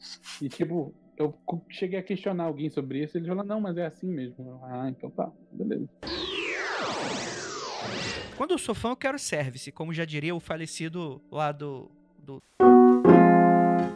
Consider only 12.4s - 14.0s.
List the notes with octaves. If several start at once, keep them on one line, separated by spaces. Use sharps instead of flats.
B3 F#4
F3 G#3 C4 F4